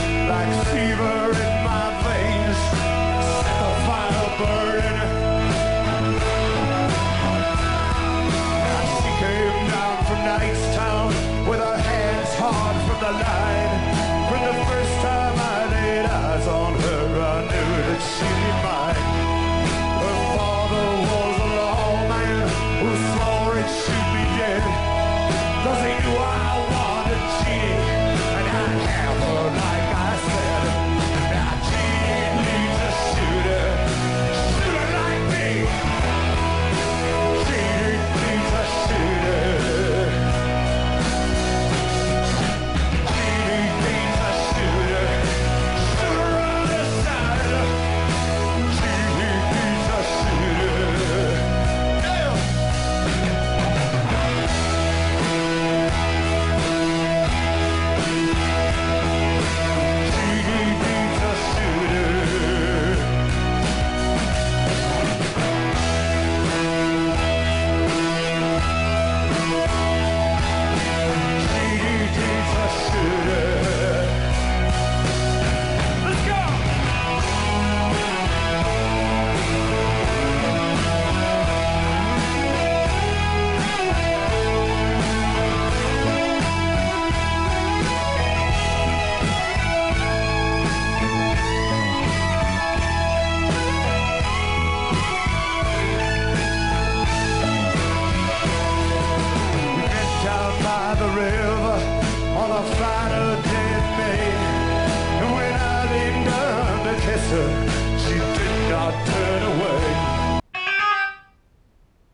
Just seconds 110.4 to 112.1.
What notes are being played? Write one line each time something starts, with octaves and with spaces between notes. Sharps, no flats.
F#4
G4
G#4
G4